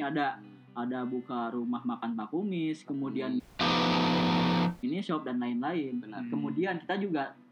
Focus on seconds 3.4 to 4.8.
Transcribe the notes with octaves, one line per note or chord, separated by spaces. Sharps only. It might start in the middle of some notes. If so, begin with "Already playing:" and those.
F3 A3 B3 D#4 G4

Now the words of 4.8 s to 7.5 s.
mini shop dan lain-lain. Benar. Kemudian kita juga